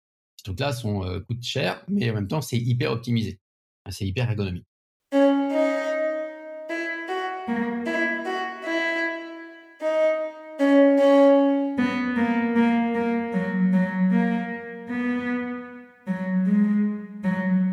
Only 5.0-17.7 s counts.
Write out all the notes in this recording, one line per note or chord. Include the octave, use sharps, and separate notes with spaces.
C#4
D#4
E4
F#4
A#3
E4
F#4
E4
D#4
C#4
C#4
B3
A#3
A#3
A#3
F#3
F#3
A#3
B3
F#3
G#3
F#3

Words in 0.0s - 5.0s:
Ces trucs-là sont, coûtent cher, mais en même temps, c'est hyper optimisé. C'est hyper ergonomique.